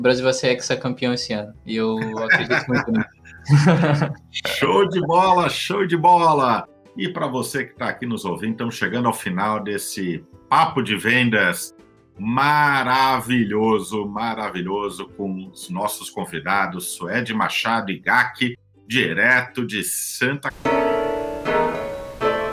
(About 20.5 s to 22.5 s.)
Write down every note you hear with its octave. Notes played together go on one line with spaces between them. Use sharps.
B3 C#4 D4 E4 A4 A#4
E3 A3 B3 D#4 G#4 A#4
C#5
A3 E4 A4 B4 C5 D5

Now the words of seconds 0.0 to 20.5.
o Brasil vai ser ex-campeão esse ano. E eu acredito muito nisso. show de bola, show de bola! E para você que está aqui nos ouvindo, estamos chegando ao final desse papo de vendas maravilhoso, maravilhoso com os nossos convidados, Suede Machado e Gaki, direto de Santa